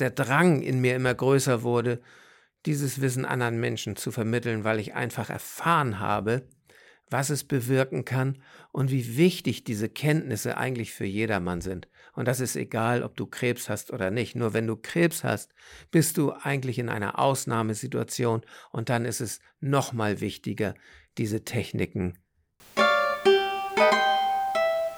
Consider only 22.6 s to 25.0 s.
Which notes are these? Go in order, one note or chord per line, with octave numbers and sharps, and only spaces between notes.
C#5 D5 F5
G4
A4 B4 D#5 G5
G5 C6
E5